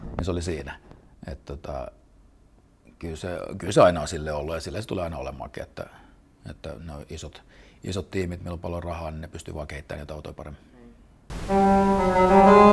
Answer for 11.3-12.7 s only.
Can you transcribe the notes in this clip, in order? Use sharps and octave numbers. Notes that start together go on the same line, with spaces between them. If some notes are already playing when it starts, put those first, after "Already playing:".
G3
F#3
F#3
G3
G#3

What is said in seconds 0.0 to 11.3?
niin se oli siinä. Et tota, kyllä, se, kyllä se aina on sille ollut ja sille se tulee aina olemaankin, että, että ne on isot, isot tiimit, meillä on paljon rahaa, niin ne pystyy vaan kehittämään niitä autoja paremmin.